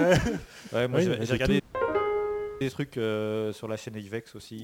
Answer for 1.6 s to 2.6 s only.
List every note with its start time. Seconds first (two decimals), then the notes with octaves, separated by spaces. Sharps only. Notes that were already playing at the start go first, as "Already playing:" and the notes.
1.75 C5
1.81 A#4
1.88 D#4
1.95 G#4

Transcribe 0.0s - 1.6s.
Ouais, moi, Ouais, j'ai regardé tout.